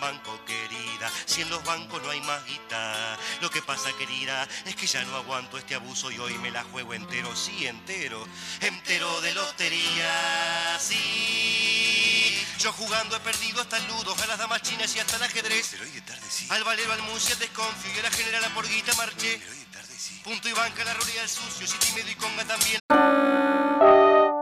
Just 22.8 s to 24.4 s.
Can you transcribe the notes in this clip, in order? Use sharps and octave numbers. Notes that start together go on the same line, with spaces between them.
C#4 D4 F#5
G4 D#5 E5